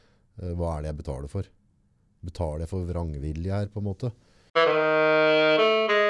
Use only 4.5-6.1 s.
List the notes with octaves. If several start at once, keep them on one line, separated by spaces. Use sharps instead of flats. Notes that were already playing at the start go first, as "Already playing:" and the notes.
E3
D#3
A3
G#3